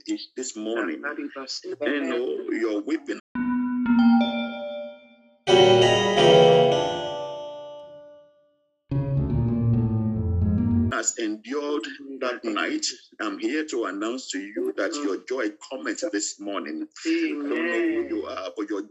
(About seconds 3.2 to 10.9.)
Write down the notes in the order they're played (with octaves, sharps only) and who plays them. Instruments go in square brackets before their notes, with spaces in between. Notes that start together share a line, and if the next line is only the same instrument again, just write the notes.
[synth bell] B3
A#3
G5
D5
[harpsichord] A#2 G3 C#4 F#4 G4
G#4 D#5 A#5 B5
C#3 E3 A#3 F4 G4
D4
[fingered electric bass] C#3
D2
A#2
A#2
A2
F2
G#2
A#3
F#2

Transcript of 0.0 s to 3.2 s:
is this morning. You know, your weeping